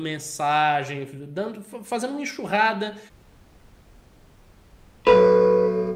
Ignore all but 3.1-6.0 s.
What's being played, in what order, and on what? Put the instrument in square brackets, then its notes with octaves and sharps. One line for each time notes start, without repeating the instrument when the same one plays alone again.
[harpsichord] B1 A2 [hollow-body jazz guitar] B4